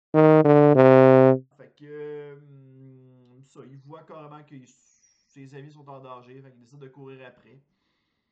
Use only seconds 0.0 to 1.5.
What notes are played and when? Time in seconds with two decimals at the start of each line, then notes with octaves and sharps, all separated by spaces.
0.14 D#3
0.45 D3
0.75 C3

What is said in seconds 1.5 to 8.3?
Fait que hum, ça, il voit carrément que ses amis sont en danger. Fait qu'il décide de courir après.